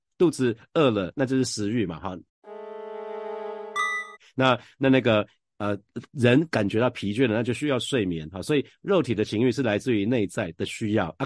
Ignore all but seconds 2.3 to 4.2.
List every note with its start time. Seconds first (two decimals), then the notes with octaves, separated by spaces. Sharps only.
2.45 G#3 A3
3.76 D6 D#6 B6